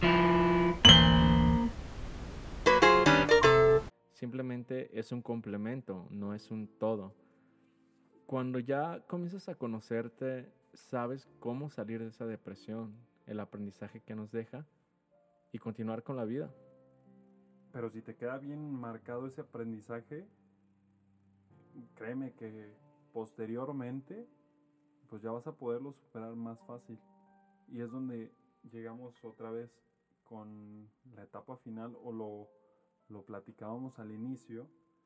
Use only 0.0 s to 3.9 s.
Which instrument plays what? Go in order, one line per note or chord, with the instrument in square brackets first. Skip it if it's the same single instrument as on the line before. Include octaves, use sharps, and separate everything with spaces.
[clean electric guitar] F3 E4
[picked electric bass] D1 A1 E3 [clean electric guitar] A#3 C5 [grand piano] F#7 G7
[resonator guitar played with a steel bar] F#3 A#3 B4
F#3 F4 G#4 C5
D#3 G3 B3 C#4 D4
A#4 D5
C3 A4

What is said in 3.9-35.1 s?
Simplemente es un complemento, no es un todo. Cuando ya comienzas a conocerte, sabes cómo salir de esa depresión, el aprendizaje que nos deja y continuar con la vida. Pero si te queda bien marcado ese aprendizaje, créeme que posteriormente, pues ya vas a poderlo superar más fácil. Y es donde llegamos otra vez con la etapa final o lo, lo platicábamos al inicio,